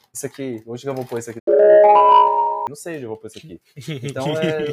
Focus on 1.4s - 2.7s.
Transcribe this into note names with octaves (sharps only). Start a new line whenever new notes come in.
F4 G#4 C#5 D5
D#5
G#5
B5
A#5
A#5